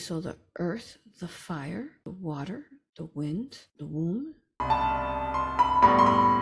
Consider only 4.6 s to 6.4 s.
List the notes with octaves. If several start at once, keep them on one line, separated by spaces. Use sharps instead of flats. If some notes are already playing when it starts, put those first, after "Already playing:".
Already playing: C2 B2 G3 B5 C6
A5
C6
B5
A2 G3 B3 B5
C6
B5